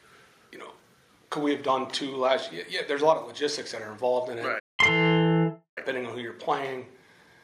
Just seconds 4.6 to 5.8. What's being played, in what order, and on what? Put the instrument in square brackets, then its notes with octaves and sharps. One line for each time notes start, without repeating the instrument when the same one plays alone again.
[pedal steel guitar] E3 A4 C6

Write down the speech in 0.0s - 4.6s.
you know, could we have done two last year? Yeah, there's a lot of logistics that are involved in it, Right.